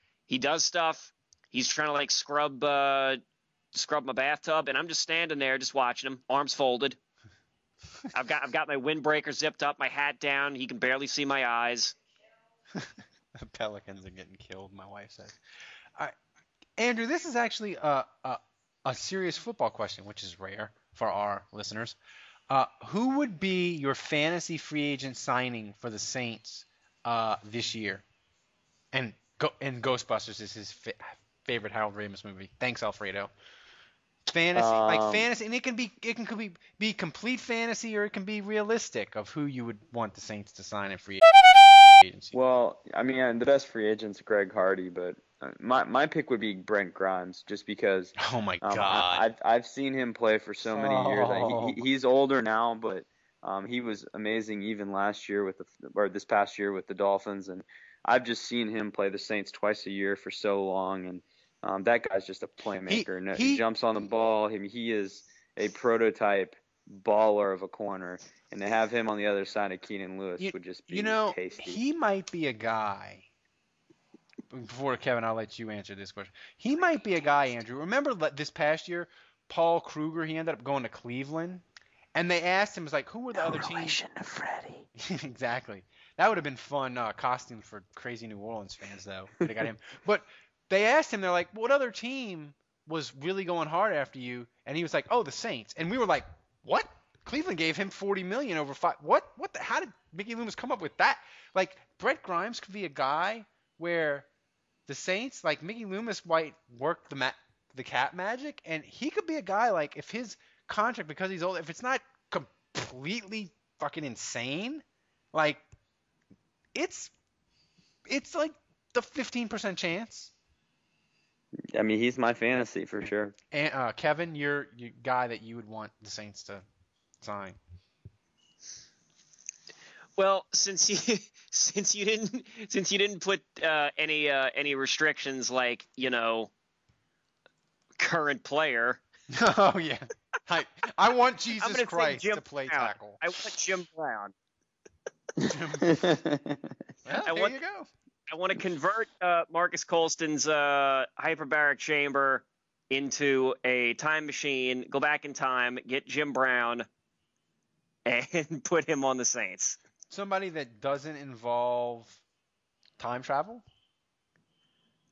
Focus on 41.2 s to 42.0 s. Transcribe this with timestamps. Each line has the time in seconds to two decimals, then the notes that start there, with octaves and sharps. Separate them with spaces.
41.22 E5
41.33 G5
41.43 F#5
41.54 G5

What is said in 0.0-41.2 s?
he does stuff. He's trying to like scrub uh, scrub my bathtub, and I'm just standing there, just watching him, arms folded. I've got I've got my windbreaker zipped up, my hat down. He can barely see my eyes. the pelicans are getting killed. My wife says. All right, Andrew, this is actually a, a a serious football question, which is rare for our listeners. Uh, who would be your fantasy free agent signing for the Saints uh, this year? And go, and Ghostbusters is his favorite Harold Ramis movie. Thanks, Alfredo. Fantasy, like Um, fantasy, and it can be it can be be complete fantasy or it can be realistic of who you would want the Saints to sign in free